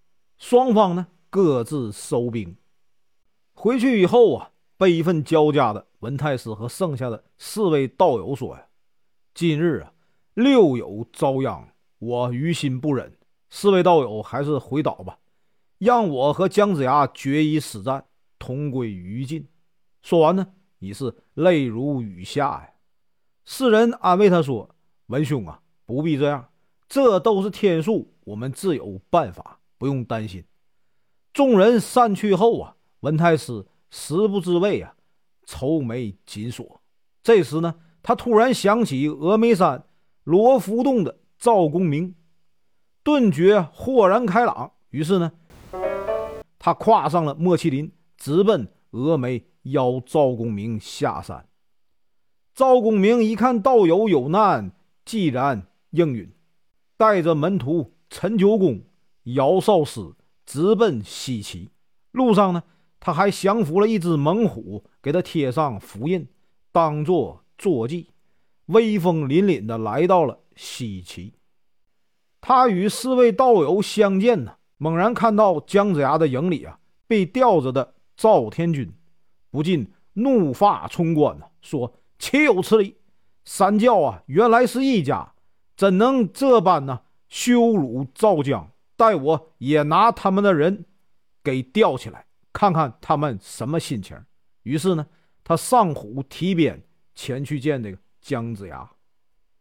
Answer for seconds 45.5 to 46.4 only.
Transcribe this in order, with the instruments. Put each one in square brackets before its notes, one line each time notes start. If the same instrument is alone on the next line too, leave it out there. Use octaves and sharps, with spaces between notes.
[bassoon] F#3
[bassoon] G3 [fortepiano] C#5 D#5
[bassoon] A3 [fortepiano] D5 E5